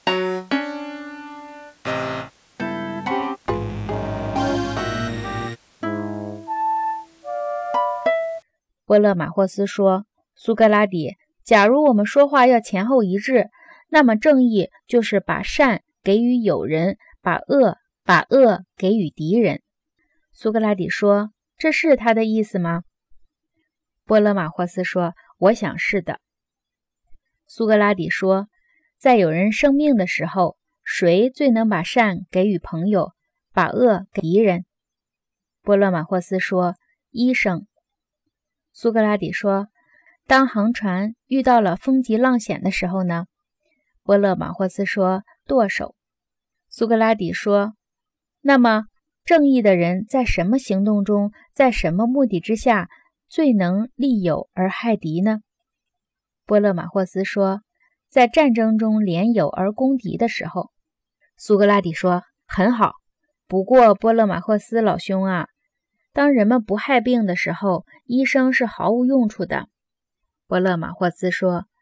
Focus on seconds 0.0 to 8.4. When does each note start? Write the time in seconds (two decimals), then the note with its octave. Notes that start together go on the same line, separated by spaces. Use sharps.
0.07 F#3 F#4 A#5
0.51 C#4 D4
1.85 A1 C3 D#5
2.60 C#2 G2 B3 E4 A4 G6
3.06 C4 C#4 G4 F#5 A5 B5 C#6
3.48 A1 G#2 F4 G#4 B4
3.89 F#2 D#3 G#4
4.36 C#4 F4 G5 G6
4.77 A#2 D#3 F#4 E5 F#6 G6 A#6
5.24 G4
5.83 G#2 E4
6.48 A5
7.25 D5 F5
7.74 B5
8.06 E5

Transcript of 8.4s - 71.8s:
波勒马霍斯说：“苏格拉底。”假如我们说话要前后一致，那么正义就是把善给予友人，把恶把恶给予敌人。苏格拉底说：“这是他的意思吗？”波勒马霍斯说：“我想是的。”苏格拉底说：“在有人生病的时候，谁最能把善给予朋友，把恶给敌人？”波勒马霍斯说：“医生。”苏格拉底说。当航船遇到了风急浪险的时候呢？波勒马霍斯说：“舵手。”苏格拉底说：“那么，正义的人在什么行动中，在什么目的之下，最能利友而害敌呢？”波勒马霍斯说：“在战争中联友而攻敌的时候。”苏格拉底说：“很好。不过，波勒马霍斯老兄啊，当人们不害病的时候，医生是毫无用处的。”波勒马霍斯说